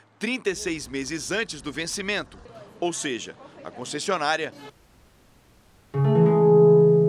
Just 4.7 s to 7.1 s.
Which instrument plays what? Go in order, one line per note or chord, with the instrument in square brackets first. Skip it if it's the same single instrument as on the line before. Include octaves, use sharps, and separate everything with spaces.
[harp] C#3
A3
E3
G#3